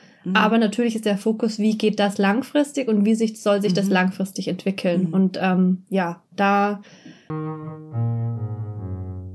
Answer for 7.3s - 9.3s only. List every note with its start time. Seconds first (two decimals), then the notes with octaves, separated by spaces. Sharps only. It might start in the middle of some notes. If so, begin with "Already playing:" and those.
Already playing: D#3
7.92 A#2
8.33 G#2
8.76 F#2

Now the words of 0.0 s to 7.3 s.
Mhm. Aber natürlich ist der Fokus, wie geht das langfristig und wie sich, soll sich mhm. das langfristig entwickeln. Mhm. Und ähm, ja, da